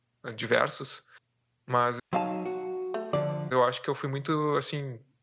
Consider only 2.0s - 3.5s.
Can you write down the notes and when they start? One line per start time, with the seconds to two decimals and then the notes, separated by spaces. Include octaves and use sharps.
2.13 F#3 C4 D#4 F5 A5
2.46 F#4
2.94 A3
3.13 D3 F3 D5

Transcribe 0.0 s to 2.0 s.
ah, diversos, mas